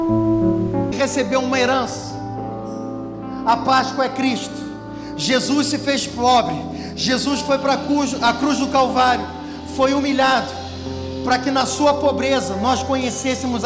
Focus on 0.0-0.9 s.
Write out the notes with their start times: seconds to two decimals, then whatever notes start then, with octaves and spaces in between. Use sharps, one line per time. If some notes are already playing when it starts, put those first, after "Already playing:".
Already playing: E4
0.09 A2
0.41 F#3
0.74 C#4